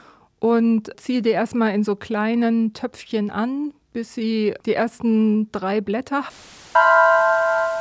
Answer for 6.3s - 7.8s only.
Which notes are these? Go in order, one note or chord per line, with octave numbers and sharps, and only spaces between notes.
E5 A5 B5 C6 F6 G6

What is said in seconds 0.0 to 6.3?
und ziehe die erstmal in so kleinen Töpfchen an, bis sie die ersten drei Blätter